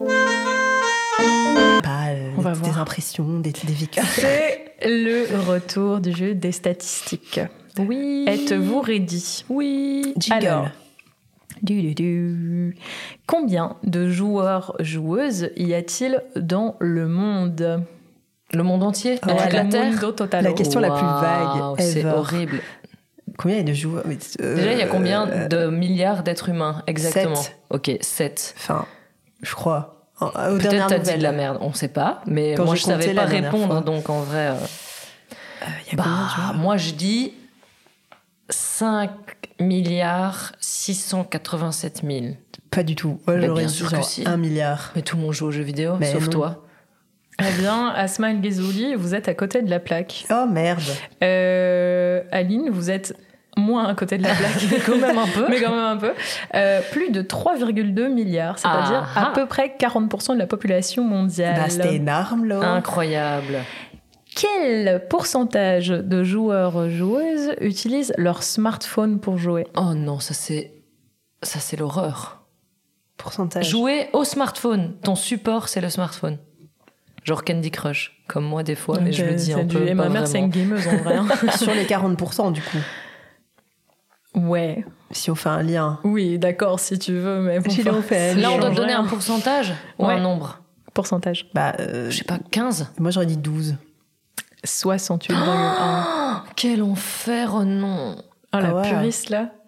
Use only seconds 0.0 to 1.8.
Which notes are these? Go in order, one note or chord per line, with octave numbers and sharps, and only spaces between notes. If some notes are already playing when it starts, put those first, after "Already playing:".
Already playing: A3 C4
C5
A#4
C5
A#4
A4
A#3 A#4
D4
A3 C4 C5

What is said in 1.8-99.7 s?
pas, euh, On va des, des impressions, des, des vécus. C'est le retour du jeu des statistiques. Oui. Êtes-vous ready? Oui. Jingle. Alors, du, du, du. combien de joueurs joueuses y a-t-il dans le monde? Le monde entier? Toute ouais, la Terre? La question la plus vague C'est horrible. Combien il y a de joueurs? Euh, Déjà, il y a combien euh, de milliards d'êtres humains exactement? Sept. Ok, 7. Enfin, je crois. Aux Peut-être t'as dit de la merde, on sait pas. Mais Quand moi, je savais pas répondre, fois. donc en vrai. euh, y a bah, moi, je dis 5 milliards 687 000. Pas du tout. Moi, Bah, j'aurais bien dit genre si. un milliard. Mais tout le monde joue aux jeux vidéo, Mais sauf non. toi. Eh bien, Asma El Ghezouli, vous êtes à côté de la plaque. Oh merde. Euh, Aline, vous êtes moins à côté de la plaque. Mais quand même un peu. Mais quand même un peu. Euh, plus de 3,2 milliards, c'est-à-dire Ah. à peu près 40% de la population mondiale. Bah, c'était énorme, là. Incroyable. Quel pourcentage de joueurs joueuses utilisent leur smartphone pour jouer? Oh non, ça c'est. Ça c'est l'horreur. Pourcentage. Jouer au smartphone. Ton support, c'est le smartphone. Genre Candy Crush, comme moi des fois, mais je le dis c'est un du- peu. Et pas ma mère, c'est vraiment. une gameuse en vrai. hein. Sur les 40%, du coup. ouais. Si on fait un lien. Oui, d'accord, si tu veux, mais bon, enfin, fait Là, on doit donner un pourcentage ou Ouais. un nombre? Pourcentage. Bah, euh, Je sais pas, 15 moi, j'aurais dit 12. 68,1. Oh, Quel enfer, oh non Oh, la Ah ouais. puriste là.